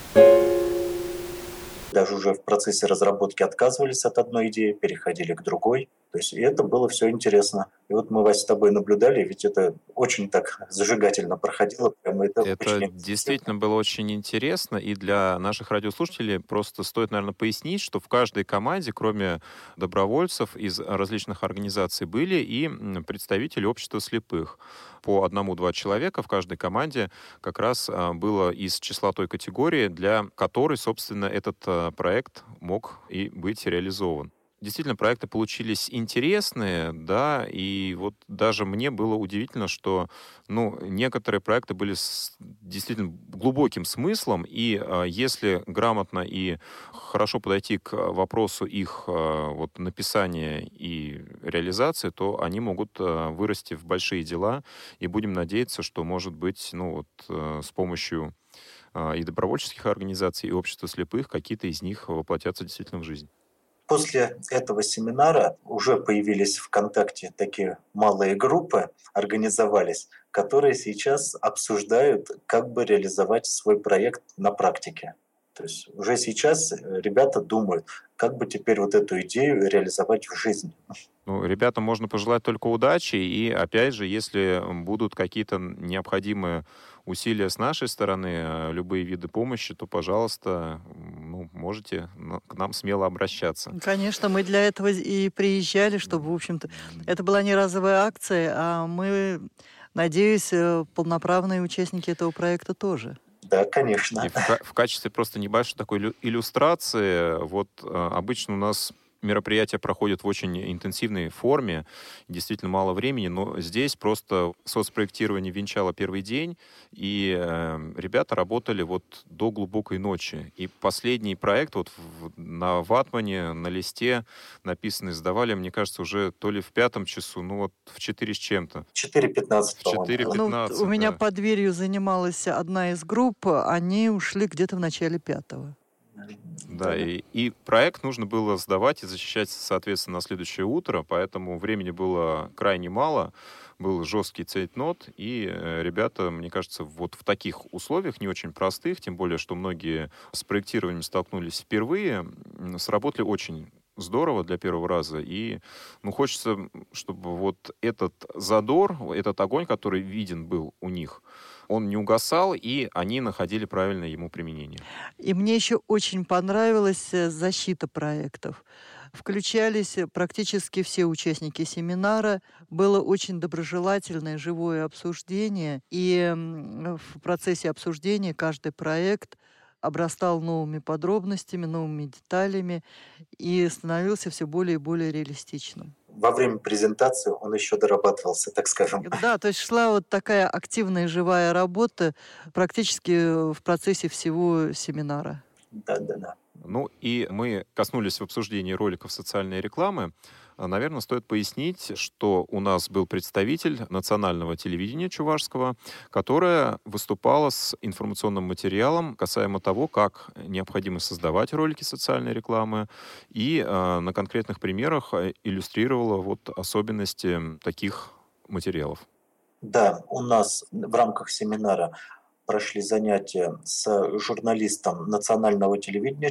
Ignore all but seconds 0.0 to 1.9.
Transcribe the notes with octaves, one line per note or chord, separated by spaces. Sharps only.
F4 F#4 G#4 C5 C#5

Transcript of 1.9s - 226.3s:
даже уже в процессе разработки отказывались от одной идеи, переходили к другой. То есть и это было все интересно. И вот мы, Вася, с тобой наблюдали, ведь это очень так зажигательно проходило. Прямо это это очень действительно было очень интересно. И для наших радиослушателей просто стоит, наверное, пояснить, что в каждой команде, кроме добровольцев из различных организаций, были и представители общества слепых по одному-два человека в каждой команде как раз а, было из числа той категории, для которой, собственно, этот а, проект мог и быть реализован действительно проекты получились интересные, да, и вот даже мне было удивительно, что, ну, некоторые проекты были с действительно глубоким смыслом, и э, если грамотно и хорошо подойти к вопросу их э, вот написания и реализации, то они могут э, вырасти в большие дела, и будем надеяться, что, может быть, ну, вот э, с помощью и добровольческих организаций, и общества слепых, какие-то из них воплотятся действительно в жизнь. После этого семинара уже появились ВКонтакте такие малые группы, организовались, которые сейчас обсуждают, как бы реализовать свой проект на практике. То есть уже сейчас ребята думают, как бы теперь вот эту идею реализовать в жизни. Ну, ребятам можно пожелать только удачи, и опять же, если будут какие-то необходимые усилия с нашей стороны, э, любые виды помощи, то, пожалуйста, можете к нам смело обращаться. Конечно, мы для этого и приезжали, чтобы, в общем-то, это была не разовая акция, а мы, надеюсь, э, полноправные участники этого проекта тоже. Да, конечно. И в, в качестве просто небольшой такой иллюстрации, вот э, обычно у нас мероприятия проходят в очень интенсивной форме, действительно мало времени, но здесь просто соцпроектирование венчало первый день, и э, ребята работали вот до глубокой ночи. И последний проект вот в, на ватмане, на листе написанный сдавали, мне кажется, уже то ли в пятом часу, ну вот в 4 с чем-то. 4.15, В 4.15, ну, У меня под дверью занималась одна из групп, они ушли где-то в начале пятого. Да, и, и проект нужно было сдавать и защищать, соответственно, на следующее утро, поэтому времени было крайне мало, был жесткий цейтнот, и э, ребята, мне кажется, вот в таких условиях, не очень простых, тем более, что многие с проектированием столкнулись впервые, сработали очень здорово для первого раза. И ну, хочется, чтобы вот этот задор, этот огонь, который виден был у них, он не угасал, и они находили правильное ему применение. И мне еще очень понравилась э, защита проектов. Включались практически все участники семинара. Было очень доброжелательное живое обсуждение. И в процессе обсуждения каждый проект обрастал новыми подробностями, новыми деталями и становился все более и более реалистичным во время презентации он еще дорабатывался, так скажем. Да, то есть шла вот такая активная живая работа практически в процессе всего семинара. Да, да, да. Ну и мы коснулись в обсуждении роликов социальной рекламы. Наверное, стоит пояснить, что у нас был представитель национального телевидения чувашского, которая выступала с информационным материалом касаемо того, как необходимо создавать ролики социальной рекламы, и э, на конкретных примерах иллюстрировала вот особенности таких материалов. Да, у нас в рамках семинара прошли занятия с журналистом национального телевидения